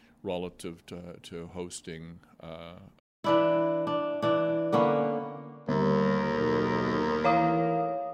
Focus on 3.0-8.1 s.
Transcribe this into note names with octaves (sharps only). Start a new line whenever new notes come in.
E3 D4 E4
D4
E3 D4
D3 A#3 B3 C#4
D#2 G#2 D3 G3 A3 A#4
B1
E3 C#5 F5 D#6